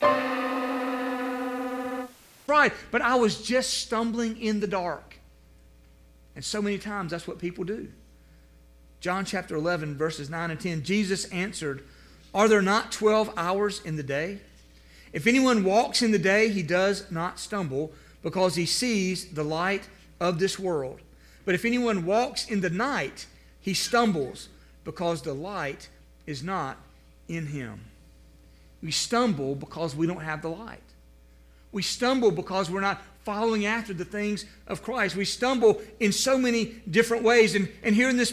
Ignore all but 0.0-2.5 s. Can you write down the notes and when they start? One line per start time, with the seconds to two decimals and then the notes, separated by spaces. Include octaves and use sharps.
0.02 B3 C4 D5 C6